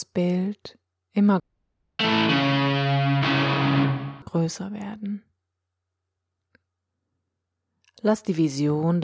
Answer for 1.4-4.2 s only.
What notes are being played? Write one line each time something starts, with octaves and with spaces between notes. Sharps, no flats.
E3 A3
C#3
C2 C#3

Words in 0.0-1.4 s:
Bild immer